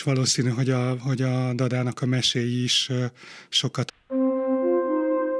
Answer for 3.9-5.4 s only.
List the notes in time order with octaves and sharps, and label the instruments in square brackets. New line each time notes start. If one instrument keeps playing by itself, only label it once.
[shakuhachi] C4 [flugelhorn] C5
[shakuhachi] C4
F4
D#4